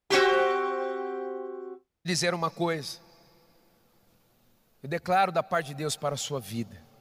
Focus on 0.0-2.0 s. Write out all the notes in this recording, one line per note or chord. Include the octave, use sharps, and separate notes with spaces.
C4 F#4 G4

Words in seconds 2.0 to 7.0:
dizer uma coisa. Eu declaro da parte de Deus para a sua vida.